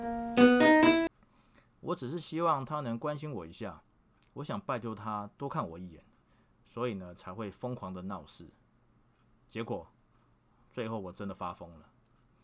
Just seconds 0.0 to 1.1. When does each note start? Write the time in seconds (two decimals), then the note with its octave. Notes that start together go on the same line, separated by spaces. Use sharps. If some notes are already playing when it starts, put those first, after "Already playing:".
Already playing: A#3
0.37 B3
0.60 D#4
0.83 E4